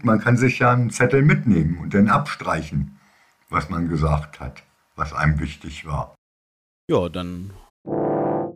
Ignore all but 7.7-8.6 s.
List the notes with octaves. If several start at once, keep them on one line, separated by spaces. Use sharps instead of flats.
F2 A2 D3 E3 F3 G3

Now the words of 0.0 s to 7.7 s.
Man kann sich ja einen Zettel mitnehmen und dann abstreichen, was man gesagt hat, was einem wichtig war. Ja, dann